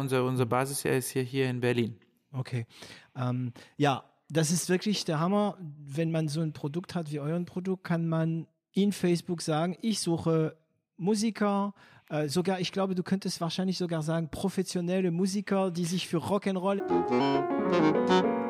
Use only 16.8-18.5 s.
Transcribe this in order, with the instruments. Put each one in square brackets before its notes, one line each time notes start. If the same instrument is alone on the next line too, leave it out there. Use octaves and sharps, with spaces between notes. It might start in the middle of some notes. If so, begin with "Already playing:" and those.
Already playing: [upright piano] D#4 F4 F#4
[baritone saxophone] F2 [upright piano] G#4
[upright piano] G#4
[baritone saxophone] B2
[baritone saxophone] C#3 [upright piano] F#4
[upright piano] F4
C#4
G#3
F#3
[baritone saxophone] F3
[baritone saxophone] D#3 [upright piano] G#3
[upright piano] B3
[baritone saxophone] F#3 [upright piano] C#4
[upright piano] A#3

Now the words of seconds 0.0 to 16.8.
Unser, unser Basis ist hier, hier in Berlin. Okay. Ähm, ja, das ist wirklich der Hammer. Wenn man so ein Produkt hat wie euren Produkt, kann man in Facebook sagen, ich suche Musiker, äh, sogar, ich glaube, du könntest wahrscheinlich sogar sagen, professionelle Musiker, die sich für Rock'n'Roll